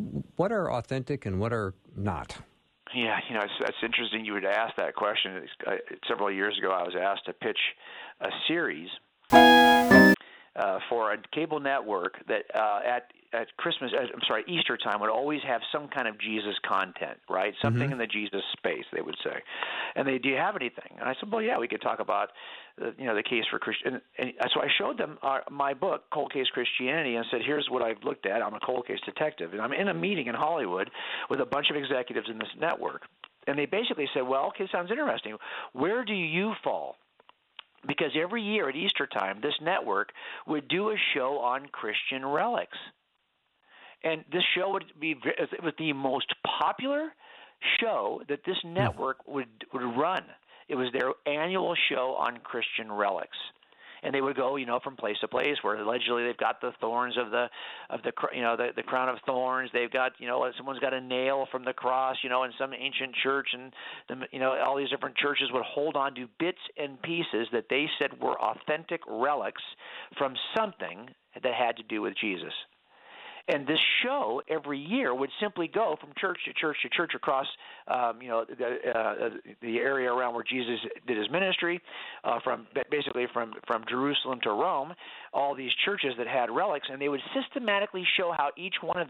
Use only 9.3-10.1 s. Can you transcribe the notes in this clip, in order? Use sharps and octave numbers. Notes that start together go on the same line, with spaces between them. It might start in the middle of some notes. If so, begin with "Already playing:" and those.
B3 E4 F5 G#5
G3 C4 D#4 A6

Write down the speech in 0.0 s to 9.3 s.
what are authentic and what are not. Yeah, you know, it's, interesting you would ask that question. Uh, several years ago, I was asked to pitch a series